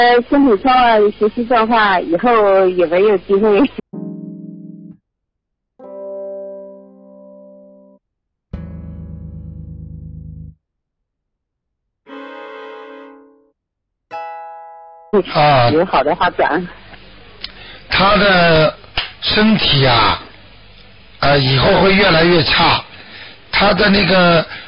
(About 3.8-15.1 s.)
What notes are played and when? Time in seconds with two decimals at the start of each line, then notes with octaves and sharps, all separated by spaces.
3.93 E3 F#3 G#3 C#4 D#4
5.79 G3 C4
8.53 G#1 D#2 E3 F#3
12.08 C#4 D#4 A4 B4 C5
14.11 B4 E5 G#5